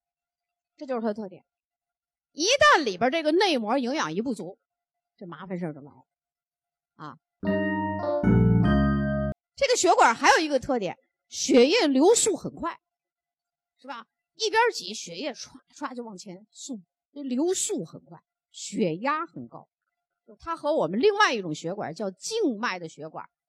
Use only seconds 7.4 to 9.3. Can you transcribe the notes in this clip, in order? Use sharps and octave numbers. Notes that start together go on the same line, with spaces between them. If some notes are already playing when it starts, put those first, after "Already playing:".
G2 D#4 A#5
D4 F4
A#1 G2 A4 F#5
C#2 F4 D#5 G6